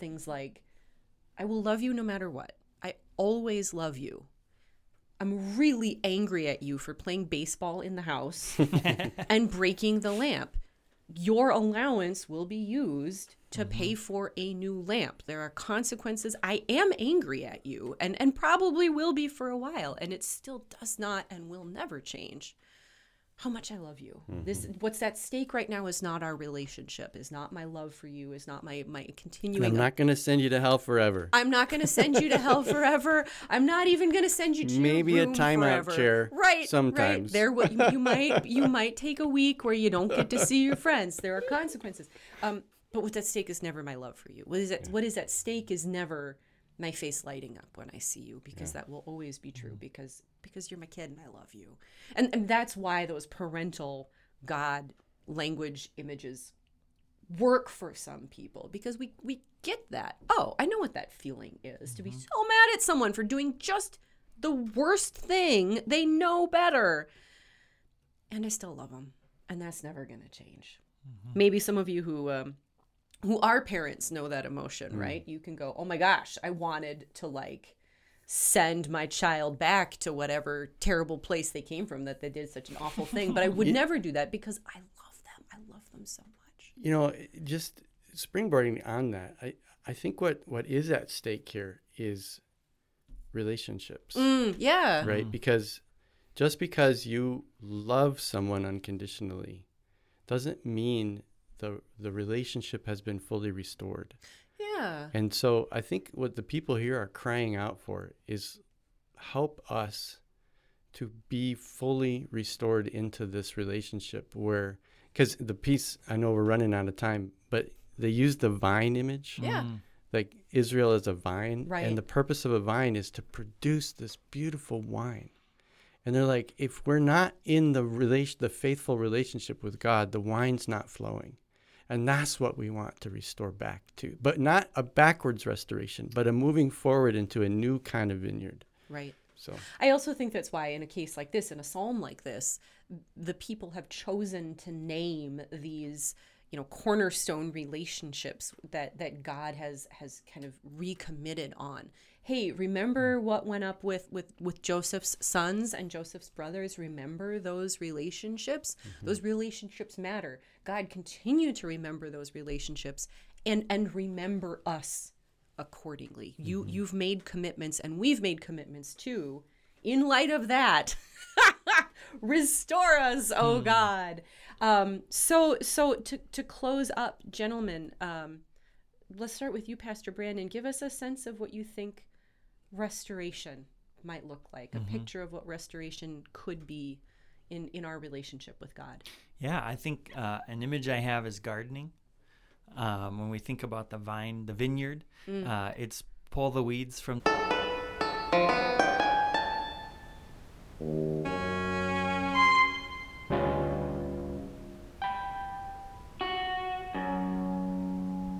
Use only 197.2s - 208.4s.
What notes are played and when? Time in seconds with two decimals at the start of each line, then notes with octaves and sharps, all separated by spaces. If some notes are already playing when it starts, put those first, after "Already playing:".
197.26 A4
197.51 B4
198.01 A4
198.33 F3
198.49 B3
198.79 G5
199.00 G#5
199.34 A5
200.80 D#2
201.25 F#2 C#4
202.34 C6
203.30 D2 G3 C#4 F4 B4 D#5
205.02 G5 B5
206.21 F#4
206.95 F#2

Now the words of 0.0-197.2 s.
things like i will love you no matter what. I always love you. I'm really angry at you for playing baseball in the house and breaking the lamp. Your allowance will be used to pay for a new lamp. There are consequences. I am angry at you and, and probably will be for a while, and it still does not and will never change. How much I love you. This what's at stake right now is not our relationship, is not my love for you, is not my my continuing I'm not going to send you to hell forever. I'm not going to send you to hell forever. I'm not even going to send you to Maybe a timeout chair Right. Right. sometimes. There, what you, you might you might take a week where you don't get to see your friends. There are consequences. Um, but what's at stake is never my love for you. What is at what is at stake is never my face lighting up when I see you because that will always be true mm-hmm. because because you're my kid and I love you. And and that's why those parental God language images work for some people because we we get that. Oh, I know what that feeling is to be mm-hmm. so mad at someone for doing just the worst thing they know better. And I still love them, and that's never going to change. Mm-hmm. Maybe some of you who um who are parents know that emotion, right? You can go, "Oh my gosh, I wanted to like send my child back to whatever terrible place they came from that they did such an awful thing, but I would never do that because I love them. I love them so much." You know, just springboarding on that, I, I think what, what is at stake here is relationships, Mm, yeah. right? Because just because you love someone unconditionally doesn't mean the, the relationship has been fully restored. Yeah. And so I think what the people here are crying out for is help us to be fully restored into this relationship where, because the piece, I know we're running out of time, but they use the vine image, Yeah. Mm-hmm. like Israel is a vine. Right. And the purpose of a vine is to produce this beautiful wine. And they're like, if we're not in the relation, the faithful relationship with God, the wine's not flowing. And that's what we want to restore back to. But not a backwards restoration, but a moving forward into a new kind of vineyard. Right. So I also think that's why, in a case like this, in a psalm like this, the people have chosen to name these, you know, cornerstone relationships that that God has has kind of recommitted on. Hey, remember hmm. what went up with with with Joseph's sons and Joseph's brothers? Remember those relationships? Mm-hmm. Those relationships matter. God continue to remember those relationships and and remember us accordingly. You mm-hmm. you've made commitments and we've made commitments too. In light of that, restore us, oh God. Um, so so to to close up, gentlemen, um, let's start with you, Pastor Brandon. Give us a sense of what you think restoration might look like, a picture of what restoration could be in in our relationship with God. Yeah, I think uh, an image I have is gardening. Um, when we think about the vine, the vineyard, uh, it's pull the weeds from